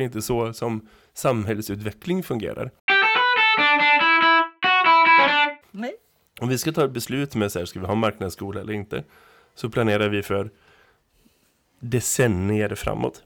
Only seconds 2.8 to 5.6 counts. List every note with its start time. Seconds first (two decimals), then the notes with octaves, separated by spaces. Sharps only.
2.90 G4
3.03 A4
3.16 B4
3.37 A4
3.59 D4
3.80 D4
4.01 E4
4.22 E4
4.64 F#4
4.86 E4
5.07 E4
5.19 C#4
5.28 D4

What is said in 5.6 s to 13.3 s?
Nej. Om vi ska ta ett beslut med så här, ska vi ha marknadsskola eller inte? Så planerar vi för decennier framåt.